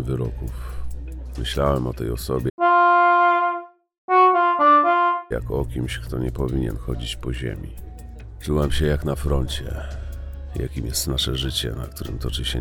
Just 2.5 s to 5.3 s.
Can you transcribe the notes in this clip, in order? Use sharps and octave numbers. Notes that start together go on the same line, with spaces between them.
F4
F#4
F4
D4
F4